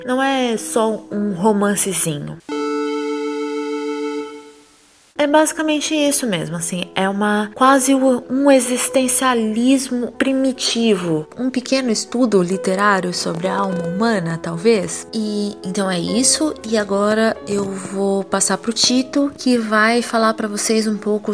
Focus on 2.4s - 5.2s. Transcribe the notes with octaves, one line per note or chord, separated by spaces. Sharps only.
D4 A4